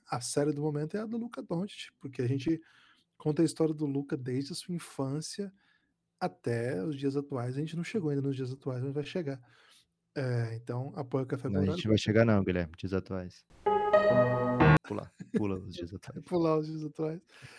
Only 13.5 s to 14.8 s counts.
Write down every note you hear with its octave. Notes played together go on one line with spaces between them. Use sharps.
G#4
D#5
B2
D#2